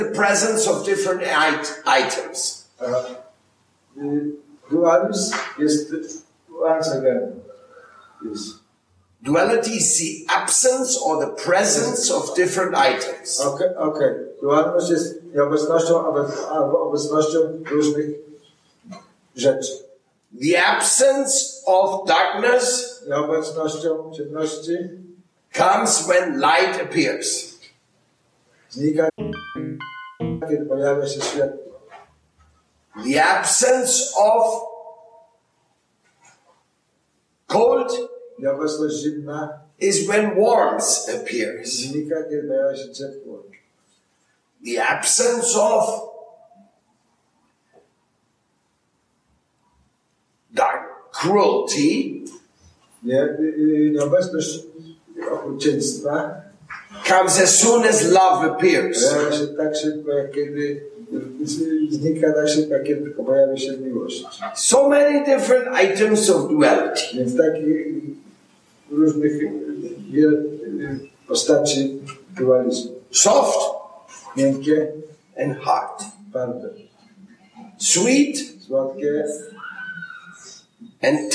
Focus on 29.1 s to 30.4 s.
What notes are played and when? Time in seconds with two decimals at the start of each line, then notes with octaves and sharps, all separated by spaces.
29.18 E2 D3 G#3 A3
29.33 D6 G6
29.56 C3 D#3
29.80 C6 F#6
30.20 A#1 E2 E3 A#3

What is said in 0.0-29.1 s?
the presence of different it- items. Eh, Dualizm jest once is Duality is the absence or the presence of different items. Okej, okej. Dualność jest nieobecnością obe- albo obecnością różnych rzeczy. The absence of darkness Nieobecnością ciemności comes when light appears. znika,